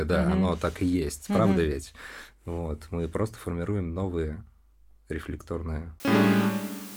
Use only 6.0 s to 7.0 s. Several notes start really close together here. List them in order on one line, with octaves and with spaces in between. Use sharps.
C#4 A2 G3 G#3 D4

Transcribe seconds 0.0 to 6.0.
да, угу. оно так и есть, угу. правда ведь? Вот, мы просто формируем новые рефлекторные